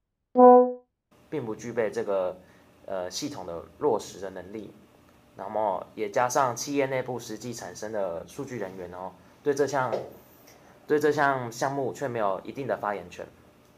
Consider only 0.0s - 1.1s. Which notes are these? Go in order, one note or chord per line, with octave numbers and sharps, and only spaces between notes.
B3